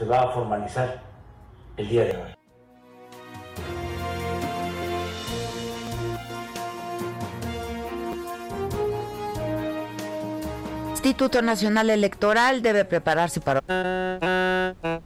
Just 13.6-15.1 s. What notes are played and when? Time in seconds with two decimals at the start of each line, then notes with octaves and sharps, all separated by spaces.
13.69 F#3
13.84 F#3
14.22 E3
14.26 F#3
14.84 E3